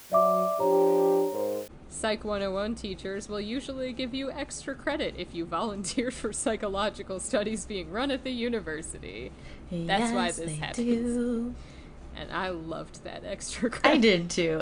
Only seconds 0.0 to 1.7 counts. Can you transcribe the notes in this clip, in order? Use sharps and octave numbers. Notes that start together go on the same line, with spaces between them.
F#3 D5 E5 D6
F3 D4 G4 C#5 A#5
G#2 A#4 C5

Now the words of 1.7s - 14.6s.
Psych 101 teachers will usually give you extra credit if you volunteered for psychological studies being run at the university. That's why this happens. do. And I loved that extra credit. I did too.